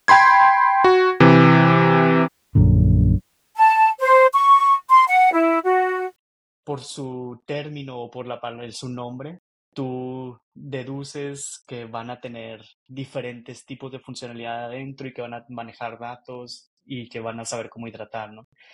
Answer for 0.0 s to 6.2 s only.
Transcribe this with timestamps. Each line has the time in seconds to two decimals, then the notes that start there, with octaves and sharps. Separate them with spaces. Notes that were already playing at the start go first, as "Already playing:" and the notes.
0.08 G5 B5 C6 G#6
0.84 F#4
1.20 C3 E3
2.55 A#1 F#2 A#2 D3
3.57 A5
4.01 C5
4.33 C#6
4.90 C6
5.08 F#5
5.33 E4
5.64 F#4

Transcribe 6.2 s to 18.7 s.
por su término o por la, su nombre, tú deduces que van a tener diferentes tipos de funcionalidad adentro y que van a manejar datos y que van a saber cómo hidratar, ¿no?